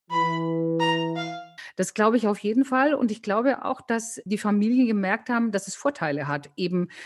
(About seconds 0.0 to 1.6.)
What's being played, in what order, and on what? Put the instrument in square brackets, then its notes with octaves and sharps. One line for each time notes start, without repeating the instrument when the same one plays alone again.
[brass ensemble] E3 [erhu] B5
[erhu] A#5
F5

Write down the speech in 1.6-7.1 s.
Das glaube ich auf jeden Fall. Und ich glaube auch, dass die Familien gemerkt haben, dass es Vorteile hat, eben